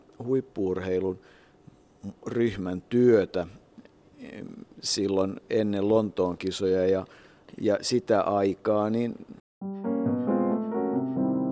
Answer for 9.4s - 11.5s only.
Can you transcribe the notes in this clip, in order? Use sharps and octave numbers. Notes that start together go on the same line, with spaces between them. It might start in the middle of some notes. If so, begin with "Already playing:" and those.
G3
A#3 C#4
B2
G#3 C4 F4
A3
C#4 F#4 A#4
C3
D#3 G3 C4 E4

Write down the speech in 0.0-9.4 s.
huippuurheilun ryhmän työtä silloin ennen Lontoon kisoja ja ja sitä aikaa, niin